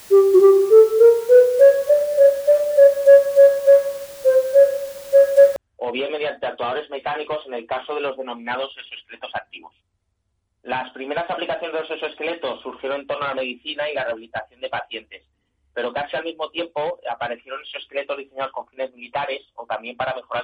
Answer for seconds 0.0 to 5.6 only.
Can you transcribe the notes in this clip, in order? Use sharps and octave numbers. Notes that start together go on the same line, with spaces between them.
G4
F#4
G4
A4
A#4
B4
C#5
D5
C#5
D5
C#5
C#5
C#5
C#5
C5
C#5
C#5
C#5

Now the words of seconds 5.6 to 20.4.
o bien mediante actuadores mecánicos en el caso de los denominados exoesqueletos activos. Las primeras aplicaciones de los exoesqueletos surgieron en torno a la medicina y la rehabilitación de pacientes, pero casi al mismo tiempo aparecieron exoesqueletos diseñados con fines militares o también para mejorar